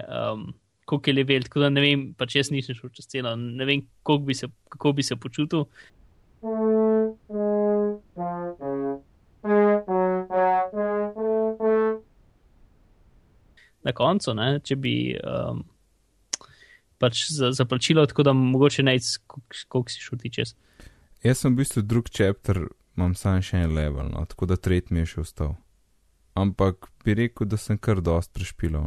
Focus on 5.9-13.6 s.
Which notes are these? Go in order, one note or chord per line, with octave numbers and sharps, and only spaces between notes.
A3
G#3
F3
C#3
G#3
F#3
F#3
G#3
A3
A3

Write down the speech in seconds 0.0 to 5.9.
Um, Kako je level, tako da ne vem, pa če jaz nisem šel čez celo, ne vem, bi se, kako bi se počutil